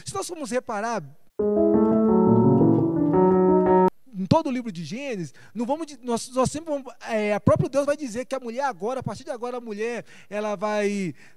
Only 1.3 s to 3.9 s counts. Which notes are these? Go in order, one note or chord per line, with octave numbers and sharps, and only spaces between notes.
G#3
E4
A3
A3
F#3
A#2
C#3
E3
E3
D4
F#3
F#3
D#4
F#3